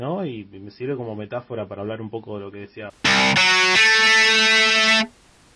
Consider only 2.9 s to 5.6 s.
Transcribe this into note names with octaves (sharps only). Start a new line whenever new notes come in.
C2
F#3
A3